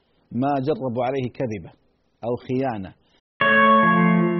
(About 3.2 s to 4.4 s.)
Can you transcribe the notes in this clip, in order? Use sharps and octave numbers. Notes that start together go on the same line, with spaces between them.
A3 C#5
F3